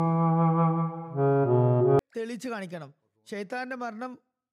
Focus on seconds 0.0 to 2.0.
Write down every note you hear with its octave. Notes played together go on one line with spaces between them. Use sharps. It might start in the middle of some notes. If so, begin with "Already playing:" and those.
Already playing: E3
C#3
B2
C#3